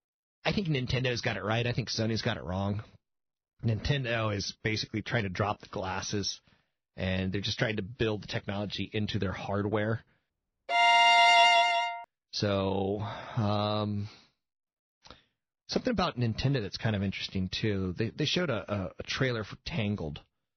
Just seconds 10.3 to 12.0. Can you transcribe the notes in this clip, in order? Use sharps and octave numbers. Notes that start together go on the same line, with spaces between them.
F5 A#5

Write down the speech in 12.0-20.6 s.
So, um, something about Nintendo that's kind of interesting too. They they showed a, a, a trailer for Tangled,